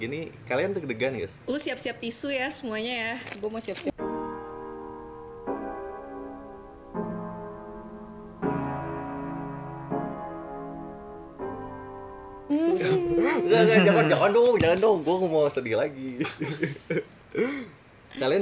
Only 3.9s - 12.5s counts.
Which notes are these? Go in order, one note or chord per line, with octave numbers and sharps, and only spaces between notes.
A#2 G3 A#3 D#4
G#3 C#4 E4 G4 B4
A2 F3 G#3
E2 C#3 E3 G#3
E3 G#3 C#4 F4 G#4
G2 D3 G3 C4